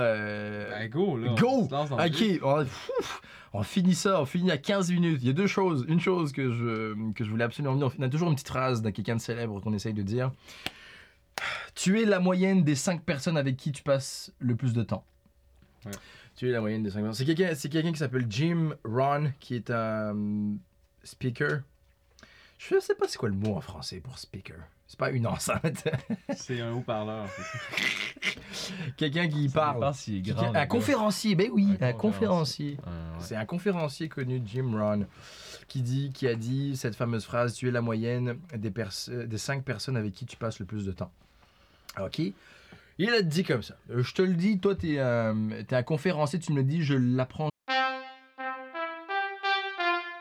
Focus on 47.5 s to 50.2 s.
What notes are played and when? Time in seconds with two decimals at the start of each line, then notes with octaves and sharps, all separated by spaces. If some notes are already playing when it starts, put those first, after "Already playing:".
47.69 C4
48.38 C4
48.74 E4
49.09 G4
49.43 G4
49.78 F4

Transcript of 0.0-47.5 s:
euh, Ben go là! Go! On Ok, on, finit ça, on finit à 15 minutes. Il y a deux choses. Une chose que je, que je voulais absolument dire, on a toujours une petite phrase d'un quelqu'un de célèbre qu'on essaye de dire. Tu es la moyenne des 5 personnes avec qui tu passes le plus de temps. Ouais. Tu es la moyenne des 5 personnes. C'est quelqu'un, c'est quelqu'un qui s'appelle Jim Ron, qui est un speaker. Je sais pas c'est quoi le mot en français pour speaker. C'est pas une enceinte. C'est un haut-parleur. Quelqu'un qui Ça parle. est grand. un conférencier, ben oui, Un un conférencier. Ouais. C'est un conférencier connu, Jim Rohn, qui, dit, qui a dit cette fameuse phrase Tu es la moyenne des, pers- des cinq personnes avec qui tu passes le plus de temps. Ok Il a dit comme ça. Euh, Je te le dis, toi, tu es, un conférencier, tu me dis, je l'apprends,